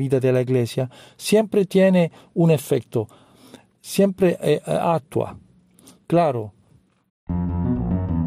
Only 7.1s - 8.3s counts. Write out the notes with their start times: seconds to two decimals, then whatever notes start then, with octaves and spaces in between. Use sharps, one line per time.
7.29 F2
7.49 F2
7.64 B2
7.76 A#1
7.91 F#2
8.09 E2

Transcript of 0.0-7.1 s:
vida de la Iglesia, siempre tiene un efecto, siempre eh, actúa. Claro,